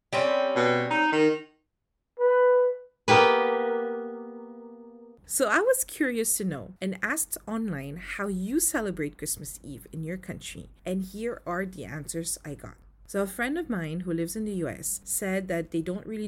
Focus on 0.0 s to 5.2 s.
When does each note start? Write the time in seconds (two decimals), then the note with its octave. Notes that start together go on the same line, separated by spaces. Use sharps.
0.13 G3 C4 C#4
0.56 B2
0.91 D#4
1.12 D#3
2.19 B4
3.08 A#3 B3 G4 B4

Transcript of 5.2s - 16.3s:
So I was curious to know and asked online how you celebrate Christmas Eve in your country, and here are the answers I got. So, a friend of mine who lives in the US said that they don't really